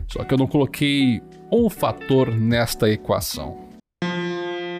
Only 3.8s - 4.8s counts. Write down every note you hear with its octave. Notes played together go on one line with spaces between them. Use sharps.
F3